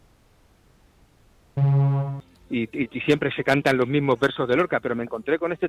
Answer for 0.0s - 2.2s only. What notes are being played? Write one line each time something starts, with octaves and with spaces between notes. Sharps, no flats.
C#3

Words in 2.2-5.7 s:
y, y, siempre se cantan los mismos versos de Lorca, pero me encontré con este